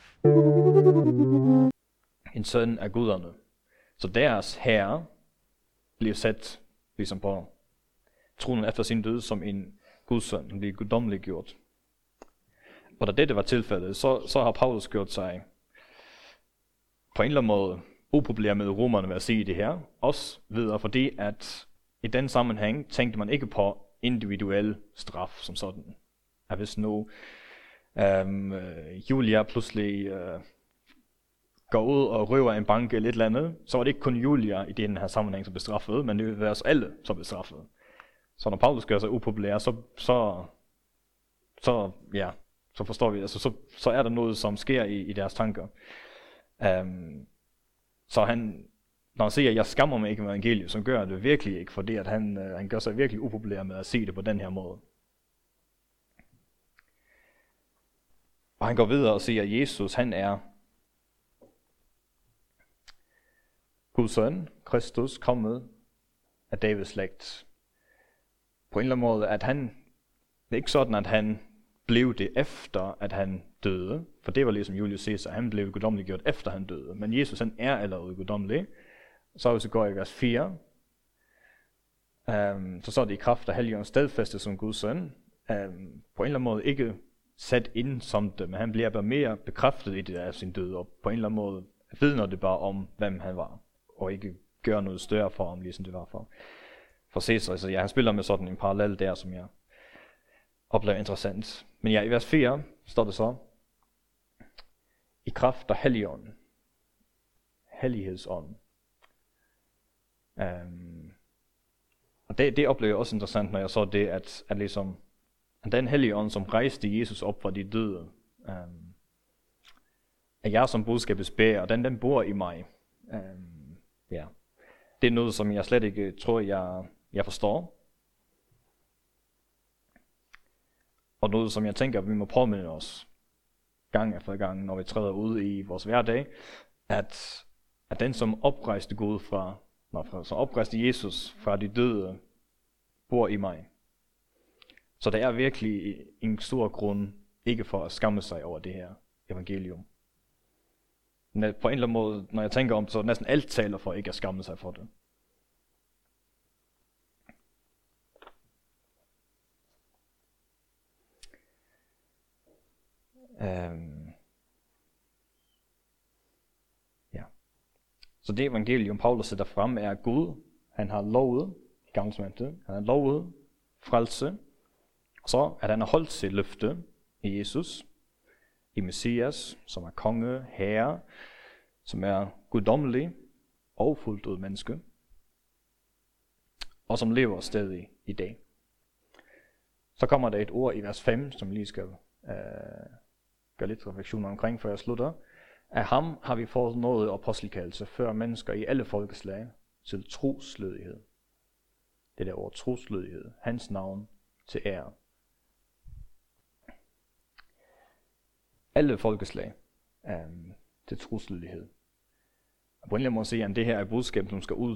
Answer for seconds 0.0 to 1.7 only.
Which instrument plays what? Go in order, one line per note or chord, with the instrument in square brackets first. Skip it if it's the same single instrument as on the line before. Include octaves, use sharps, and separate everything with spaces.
[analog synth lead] D3 [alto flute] F4
[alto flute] E4
D#4
F4
F#4
G4
F#4
E4
[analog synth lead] B2 [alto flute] D#4
[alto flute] D4
[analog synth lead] C3
[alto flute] C#4
[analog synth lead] C#3 [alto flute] C4